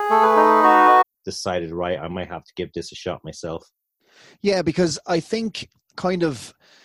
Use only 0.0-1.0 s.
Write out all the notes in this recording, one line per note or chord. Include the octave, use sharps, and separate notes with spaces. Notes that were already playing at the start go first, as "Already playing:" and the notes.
Already playing: G#4
A3 A4
B4
D#4
F#4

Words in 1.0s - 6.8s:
decided, right, I might have to give this a shot myself. Yeah, because I think kind of